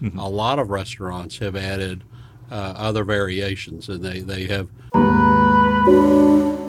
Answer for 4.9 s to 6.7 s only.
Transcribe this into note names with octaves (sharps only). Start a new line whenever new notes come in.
D#2 G#2 B4 A#5
D4 F#4 C#5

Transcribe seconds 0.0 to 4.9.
A lot of restaurants have added uh, other variations, and they, they have,